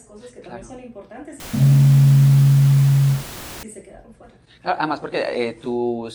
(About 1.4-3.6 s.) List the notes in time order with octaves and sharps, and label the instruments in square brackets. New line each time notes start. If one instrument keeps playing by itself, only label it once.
[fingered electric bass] C#3 A3 A#3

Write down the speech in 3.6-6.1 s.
y se quedaron fuera. además porque eh, tú,